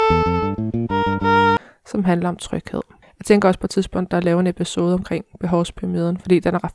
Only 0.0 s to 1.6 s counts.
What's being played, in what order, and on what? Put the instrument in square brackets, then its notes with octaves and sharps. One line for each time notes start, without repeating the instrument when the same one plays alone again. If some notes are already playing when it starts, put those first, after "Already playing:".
Already playing: [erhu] A4
[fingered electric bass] E2
F2
G2
A2
A#2
[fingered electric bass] G2 [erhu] A#4
[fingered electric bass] G2
[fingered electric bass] G2 [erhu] A#4